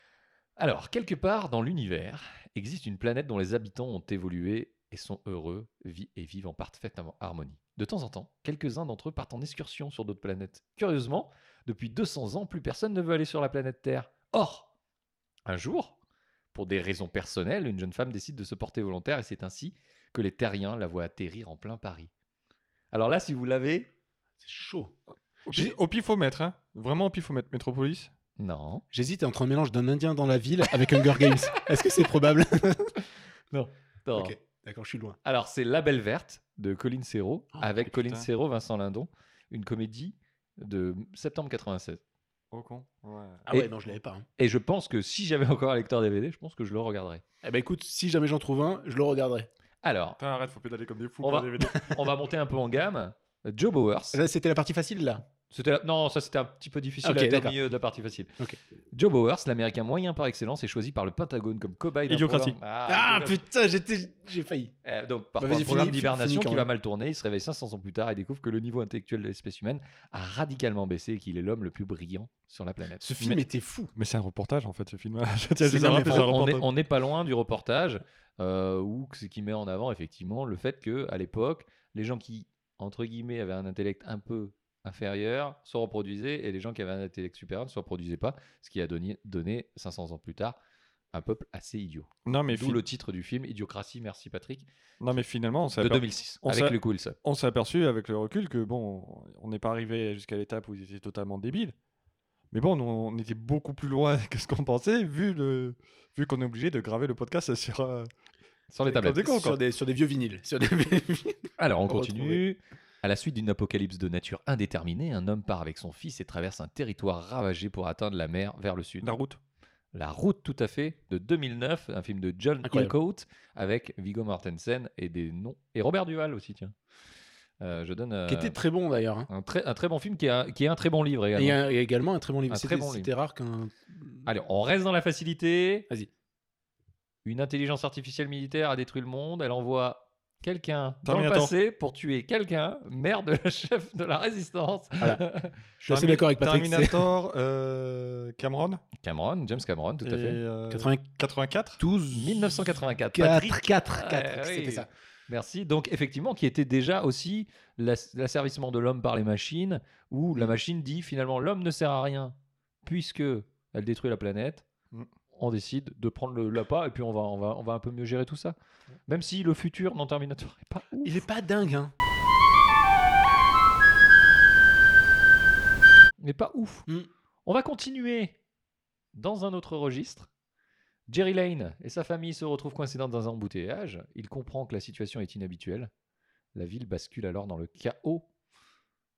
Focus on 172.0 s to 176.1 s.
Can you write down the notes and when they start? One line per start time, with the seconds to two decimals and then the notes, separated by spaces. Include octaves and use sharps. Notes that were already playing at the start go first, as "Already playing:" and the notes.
Already playing: B5
172.26 C6
172.41 C#6
172.54 D6
172.68 A5
172.83 G5
172.97 F#5
173.11 G5
173.24 C#6
173.38 C6
173.53 E6
173.80 G#6
173.94 G#6
174.09 G6
174.23 G#6
174.37 G6
175.82 G6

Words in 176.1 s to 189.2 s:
n'est pas ouf. Mm. On va continuer dans un autre registre. Jerry Lane et sa famille se retrouvent coincés dans un embouteillage. Il comprend que la situation est inhabituelle. La ville bascule alors dans le chaos.